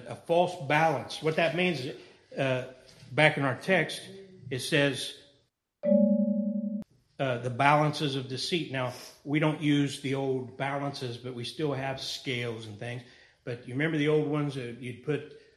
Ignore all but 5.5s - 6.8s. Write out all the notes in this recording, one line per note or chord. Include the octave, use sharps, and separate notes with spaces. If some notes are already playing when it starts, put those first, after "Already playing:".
G3 G#3 A#3 C#5 D5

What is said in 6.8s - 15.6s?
uh, the balances of deceit. Now, we don't use the old balances, but we still have scales and things. But you remember the old ones? Uh, you'd put,